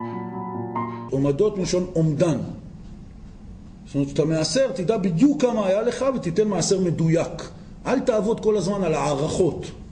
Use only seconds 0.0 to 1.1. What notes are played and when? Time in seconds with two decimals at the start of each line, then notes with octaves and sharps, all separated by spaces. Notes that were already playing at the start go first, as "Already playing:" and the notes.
Already playing: A#2 A5 B5
0.12 F#3
0.33 F#3
0.54 A#2
0.75 A#2 A#5 C6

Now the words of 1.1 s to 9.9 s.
עומדות מלשון עומדן. זאת אומרת, כשאתה מעשר, תדע בדיוק כמה היה לך ותיתן מעשר מדויק. אל תעבוד כל הזמן על הערכות,